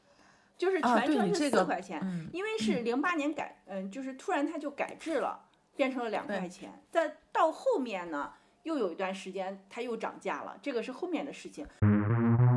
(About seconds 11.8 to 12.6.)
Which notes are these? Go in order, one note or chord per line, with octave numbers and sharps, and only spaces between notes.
G#2
A#2
B2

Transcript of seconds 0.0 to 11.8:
就是啊全程是四块钱，嗯因为是零八年改，嗯、就是突然它就改制了，变成了两块钱。再到后面呢，又有一段时间它又涨价了，这个是后面的事情。